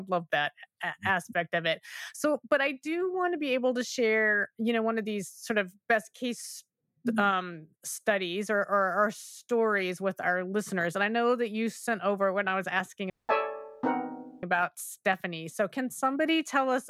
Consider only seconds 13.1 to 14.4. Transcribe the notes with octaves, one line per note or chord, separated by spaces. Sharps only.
A4 C#5 D5 E5 G#5 A5
B3 C4 D#4 A#4 F#5